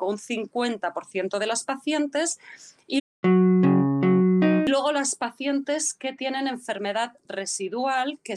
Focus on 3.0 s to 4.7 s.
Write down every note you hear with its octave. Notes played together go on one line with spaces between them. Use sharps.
F#3
C#3
F#3
D#4